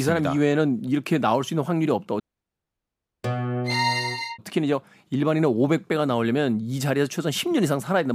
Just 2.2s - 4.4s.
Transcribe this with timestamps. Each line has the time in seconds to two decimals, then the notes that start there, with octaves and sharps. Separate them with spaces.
3.24 B2
3.68 A#5 C7